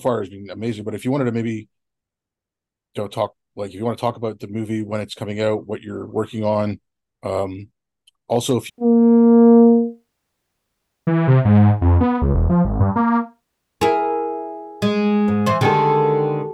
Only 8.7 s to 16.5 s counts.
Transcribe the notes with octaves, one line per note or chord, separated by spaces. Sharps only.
A#3
E3
C3
G#2
F2
B3
C#2
E1
F3
G#1
G2
A#3
E4 G#4 A#4
G#3
G#2
E3 C5
D3 D#3 G#3 F#4 G4 A4